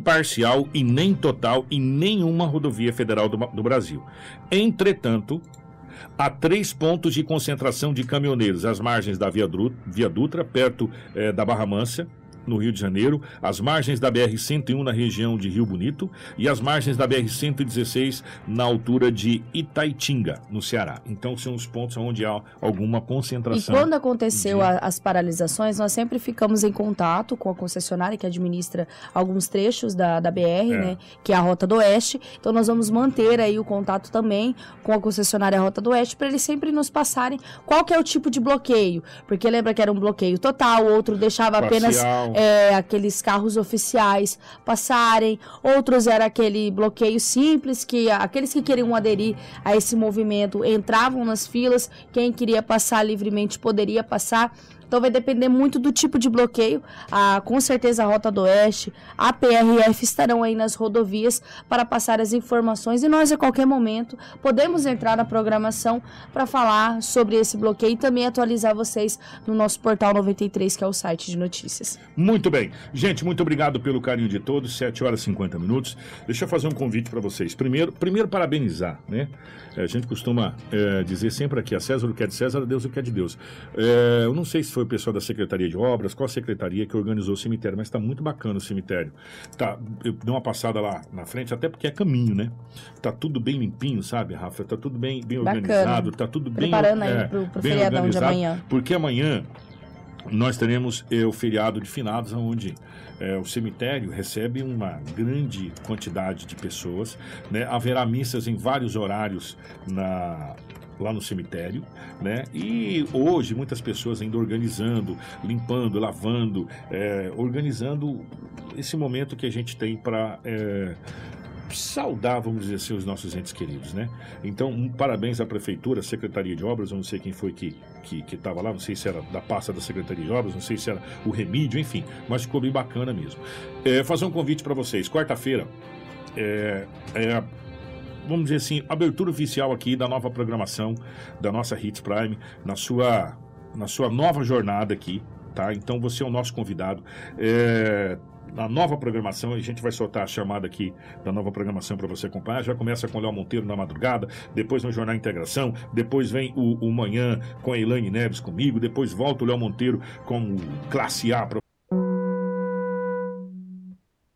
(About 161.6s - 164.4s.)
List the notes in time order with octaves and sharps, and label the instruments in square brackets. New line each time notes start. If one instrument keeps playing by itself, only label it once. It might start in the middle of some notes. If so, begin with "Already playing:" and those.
[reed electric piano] F#3 [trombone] B4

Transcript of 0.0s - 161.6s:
parcial e nem total em nenhuma rodovia federal do, do Brasil. Entretanto, há três pontos de concentração de caminhoneiros às margens da Via, Dutra, perto eh, da Barra Mansa, no Rio de Janeiro, às margens da BR-101 na região de Rio Bonito e às margens da BR-116 na altura de Itaitinga, no Ceará. Então são os pontos onde há alguma E concentração. quando aconteceu a- as paralisações, nós sempre ficamos em contato com a concessionária que administra alguns trechos da, da BR, É. né? Que é a Rota do Oeste. Então nós vamos manter aí o contato também com a concessionária Rota do Oeste para eles sempre nos passarem qual que é o tipo de bloqueio. Porque lembra que era um bloqueio total, outro deixava apenas. É, aqueles carros oficiais passarem, outros era aquele bloqueio simples, que aqueles que queriam aderir a esse movimento entravam nas filas, quem queria passar livremente poderia passar. Então vai depender muito do tipo de bloqueio. Ah, com certeza a Rota do Oeste, a PRF estarão aí nas rodovias para passar as informações e nós a qualquer momento podemos entrar na programação para falar sobre esse bloqueio e também atualizar vocês no nosso portal 93, que é o site de notícias. Muito bem. Gente, muito obrigado pelo carinho de todos. 7 horas e 50 minutos. Deixa eu fazer um convite para vocês. Primeiro, primeiro parabenizar, né? A gente costuma é, dizer sempre aqui, a César o que é de César, a Deus o que é de Deus. É, eu não sei se foi o pessoal da Secretaria de Obras, qual a secretaria que organizou o cemitério, mas está muito bacana o cemitério. Tá, eu dei uma passada lá na frente, até porque é caminho, né? Tá tudo bem limpinho, sabe, Rafa? Tá tudo bem, bem organizado, tá tudo bem Preparando aí é, pro, pro bem feriadão de amanhã. Porque amanhã nós teremos eh, o feriado de finados, onde eh, o cemitério recebe uma grande quantidade de pessoas. Né? Haverá missas em vários horários na lá no cemitério, né? E hoje muitas pessoas ainda organizando, limpando, lavando, eh, organizando esse momento que a gente tem para saudar, vamos dizer assim, os nossos entes queridos, né? Então, um parabéns à Prefeitura, à Secretaria de Obras, eu não sei quem foi que estava que, que tava lá, não sei se era da pasta da Secretaria de Obras, não sei se era o Remídio, enfim, mas ficou bem bacana mesmo. É, fazer um convite para vocês, quarta-feira, é, é, vamos dizer assim, abertura oficial aqui da nova programação da nossa Hits Prime, na sua, na sua nova jornada aqui, tá? Então, você é o nosso convidado. É, na nova programação, a gente vai soltar a chamada aqui da nova programação para você acompanhar. Já começa com o Léo Monteiro na madrugada, depois no Jornal Integração, depois vem o, o Manhã com a Elaine Neves comigo, depois volta o Léo Monteiro com o Classe A para